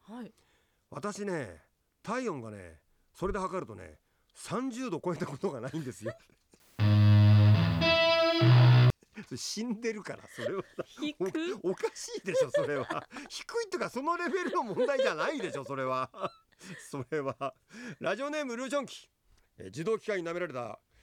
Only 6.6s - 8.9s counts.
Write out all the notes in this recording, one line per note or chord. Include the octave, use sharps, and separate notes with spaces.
G#2
E2
E4
B1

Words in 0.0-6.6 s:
はい。私ね体温がねそれで測るとね 30度超えたことがないんですよ